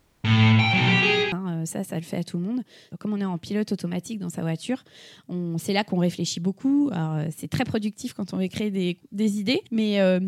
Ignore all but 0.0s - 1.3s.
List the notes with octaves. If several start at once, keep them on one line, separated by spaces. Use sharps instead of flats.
A2
G5
B2 F#3
G4
G#4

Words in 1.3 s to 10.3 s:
Hein, euh, ça, ça le fait à tout le monde. Comme on est en pilote automatique dans sa voiture, c'est là qu'on réfléchit beaucoup. C'est très productif quand on veut créer des, idées, mais